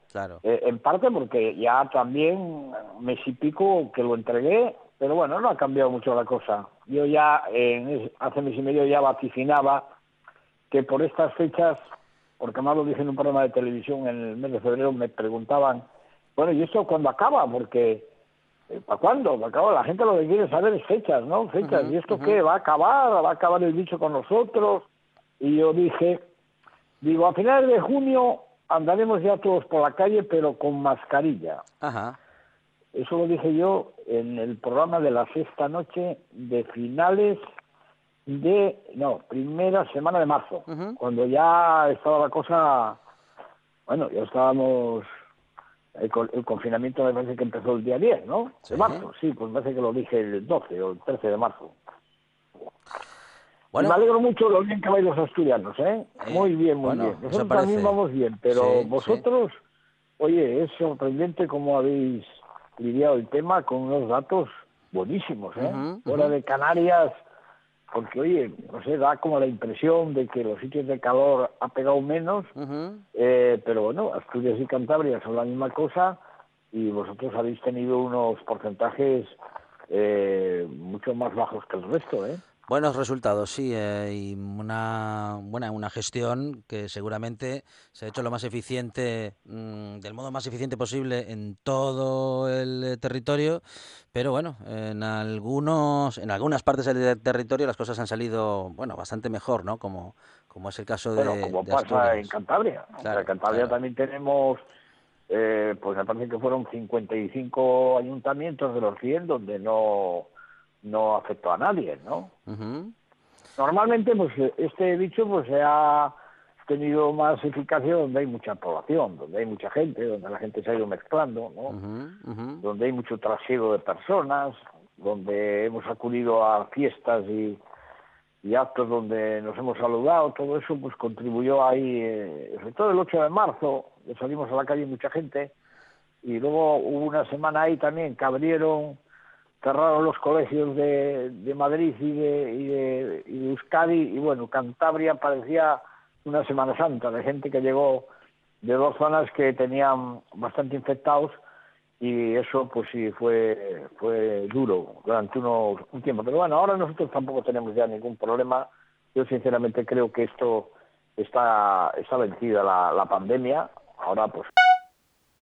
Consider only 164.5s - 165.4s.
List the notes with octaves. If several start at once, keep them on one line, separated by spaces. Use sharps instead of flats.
F#5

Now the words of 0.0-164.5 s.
Claro. eh, en parte porque ya también mes y pico que lo entregué, pero bueno, no ha cambiado mucho la cosa. Yo ya es- hace mes y medio ya vaticinaba que por estas fechas, porque más lo dije en un programa de televisión en el mes de febrero, me preguntaban, bueno, ¿y esto cuándo acaba? Porque, eh, ¿para cuándo? ¿Para acaba? La gente lo que quiere saber es fechas, ¿no? Fechas. ¿Y esto qué? ¿Va a acabar? ¿Va a acabar el bicho con nosotros? Y yo dije, digo, a finales de junio andaremos ya todos por la calle, pero con mascarilla. Ajá. Eso lo dije yo en el programa de la sexta noche de finales de, no, primera semana de marzo, cuando ya estaba la cosa, bueno, ya estábamos, el, el confinamiento me parece que empezó el día 10, ¿no? Sí. De marzo, sí, pues me parece que lo dije el 12 o el 13 de marzo. Bueno, Y me alegro mucho lo bien que vais los asturianos, ¿eh? Eh, Muy bien, muy bueno, bien. Nosotros también vamos bien, pero Sí, vosotros, oye, es sorprendente cómo habéis lidiado el tema con unos datos buenísimos, ¿eh? Ujú, Fuera de Canarias, porque, oye, no sé, da como la impresión de que los sitios de calor ha pegado menos, eh, pero bueno, Asturias y Cantabria son la misma cosa y vosotros habéis tenido unos porcentajes eh, mucho más bajos que el resto, ¿eh? Buenos resultados, sí, eh, y una buena una gestión que seguramente se ha hecho lo más eficiente, mm, del modo más eficiente posible en todo el eh, territorio, pero bueno, en algunos, en algunas partes del territorio las cosas han salido, bueno, bastante mejor, ¿no? Como, como es el caso de, Bueno, como de pasa Asturias. en Cantabria. O sea, en Cantabria claro. también tenemos, eh, pues me parece que fueron 55 ayuntamientos de los 100 donde no, no afectó a nadie, ¿no? Normalmente, pues eh, este bicho pues se ha tenido más eficacia donde hay mucha población, donde hay mucha gente, donde la gente se ha ido mezclando, ¿no? donde hay mucho trasiego de personas, donde hemos acudido a fiestas y, y actos donde nos hemos saludado, todo eso pues contribuyó ahí, eh, sobre todo el 8 de marzo, salimos a la calle mucha gente, y luego hubo una semana ahí también que abrieron, cerraron los colegios de, Madrid y de, y, y Euskadi, y bueno, Cantabria parecía una Semana Santa de gente que llegó de dos zonas que tenían bastante infectados y eso pues sí fue fue duro durante unos, un tiempo. Pero bueno ahora nosotros tampoco tenemos ya ningún problema. Yo sinceramente creo que esto está está vencida la pandemia Ahora, pues